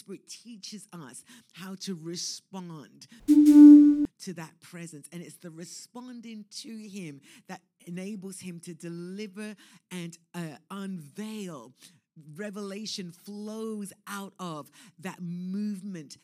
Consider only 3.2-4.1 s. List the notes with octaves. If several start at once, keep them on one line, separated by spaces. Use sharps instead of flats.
D4
D4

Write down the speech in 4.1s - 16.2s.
to that presence. And it's the responding to Him that enables Him to deliver and uh, unveil revelation flows out of that movement